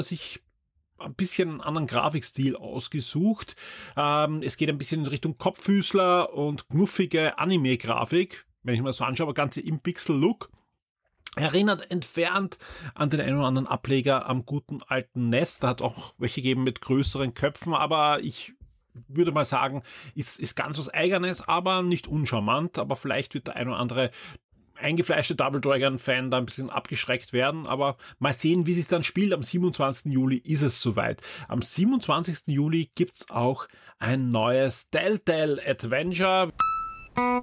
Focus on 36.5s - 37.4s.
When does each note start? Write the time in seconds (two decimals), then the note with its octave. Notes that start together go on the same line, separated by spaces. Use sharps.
36.60 E6
37.17 B3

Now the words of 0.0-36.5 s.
sich ein bisschen einen anderen Grafikstil ausgesucht. Ähm, es geht ein bisschen in Richtung Kopffüßler und knuffige Anime-Grafik, wenn ich mir so anschaue, aber ganze im Pixel-Look. Erinnert entfernt an den einen oder anderen Ableger am guten alten Nest. Da hat auch welche gegeben mit größeren Köpfen, aber ich würde mal sagen, ist, ist ganz was Eigenes, aber nicht uncharmant. Aber vielleicht wird der ein oder andere eingefleischte Double Dragon Fan da ein bisschen abgeschreckt werden, aber mal sehen, wie sich dann spielt. Am 27. Juli ist es soweit. Am 27. Juli gibt's auch ein neues Telltale Adventure.